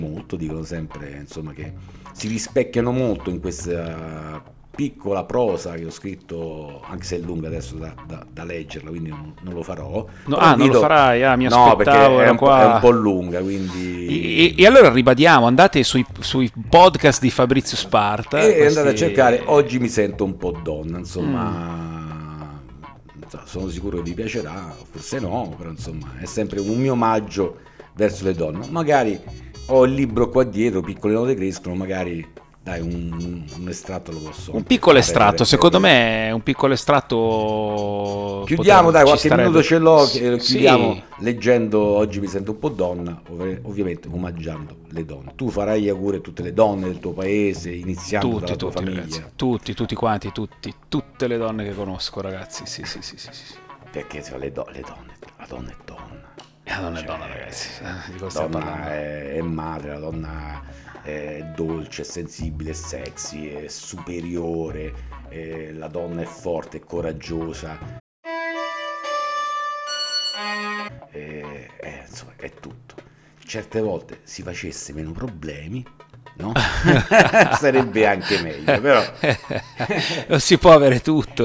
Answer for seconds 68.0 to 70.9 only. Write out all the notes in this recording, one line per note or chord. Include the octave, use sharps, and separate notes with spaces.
E4
D5
D5
F#6
G#3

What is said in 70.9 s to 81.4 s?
eh, è, insomma, è tutto. Certe volte si facesse meno problemi, no? Sarebbe anche meglio, però... non si può avere tutto,